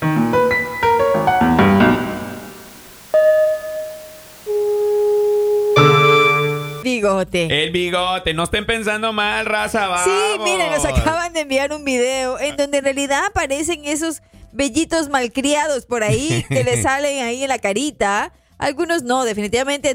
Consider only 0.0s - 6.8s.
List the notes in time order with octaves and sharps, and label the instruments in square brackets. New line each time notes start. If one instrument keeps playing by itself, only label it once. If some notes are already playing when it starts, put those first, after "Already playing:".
[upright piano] D#3
A#2
B4
B6
A#4
C#5
G#1
F#5
E2
G2
B1
[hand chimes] D#5
[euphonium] G#4
[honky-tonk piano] D3 E6 [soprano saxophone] D6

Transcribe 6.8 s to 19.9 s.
bigote. El bigote, no estén pensando mal, raza, vamos. Sí, miren, nos acaban de enviar un video en donde en realidad aparecen esos bellitos malcriados por ahí que le salen ahí en la carita. Algunos no, definitivamente